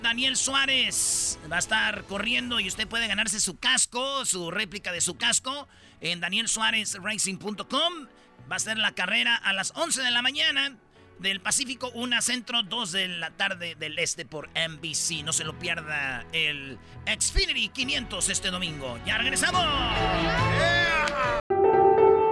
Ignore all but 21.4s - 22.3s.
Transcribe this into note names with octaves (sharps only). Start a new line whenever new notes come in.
G4
A4
G4
A4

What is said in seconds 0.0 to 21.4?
Daniel Suárez va a estar corriendo y usted puede ganarse su casco, su réplica de su casco en danielsuarezracing.com. Va a ser la carrera a las 11 de la mañana del Pacífico, 1 centro, 2 de la tarde del este por NBC. No se lo pierda el Xfinity 500 este domingo. ¡Ya regresamos!